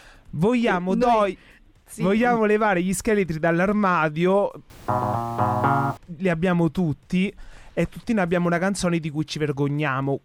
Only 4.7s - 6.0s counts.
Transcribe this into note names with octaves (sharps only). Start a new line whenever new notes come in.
G#2 B2
G#2
A#2
G#2 B2
A#2 C#3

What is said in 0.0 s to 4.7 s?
Vogliamo, Noi- doi- Sì. vogliamo levare gli scheletri dall'armadio,